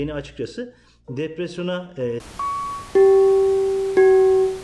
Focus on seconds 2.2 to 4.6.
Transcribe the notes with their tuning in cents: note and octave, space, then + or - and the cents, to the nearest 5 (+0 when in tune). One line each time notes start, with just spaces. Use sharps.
C#6 +25
G4 -20
F#4 +45